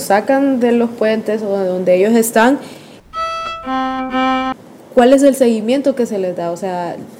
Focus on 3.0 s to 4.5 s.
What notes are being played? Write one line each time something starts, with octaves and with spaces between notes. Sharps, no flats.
E5
C4
C4